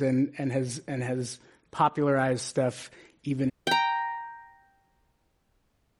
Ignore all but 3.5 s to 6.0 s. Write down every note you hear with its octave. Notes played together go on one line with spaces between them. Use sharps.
G5 A#5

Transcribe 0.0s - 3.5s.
and, and has and has popularized stuff even